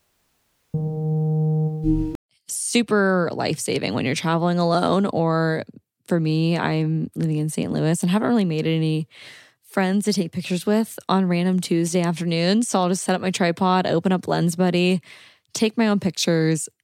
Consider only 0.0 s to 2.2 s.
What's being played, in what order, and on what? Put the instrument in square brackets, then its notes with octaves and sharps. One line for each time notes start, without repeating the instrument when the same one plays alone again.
[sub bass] D#3
[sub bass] D1 [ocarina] D#4